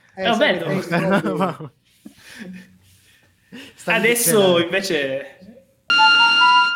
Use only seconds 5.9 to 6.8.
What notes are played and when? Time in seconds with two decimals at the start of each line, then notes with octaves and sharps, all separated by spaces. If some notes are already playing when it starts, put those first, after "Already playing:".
Already playing: F6
5.98 A5
6.19 A#5
6.40 B5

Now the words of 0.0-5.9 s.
Eh, Eh, vabbè, che no. dei soldi. Stavi Adesso dicendo- invece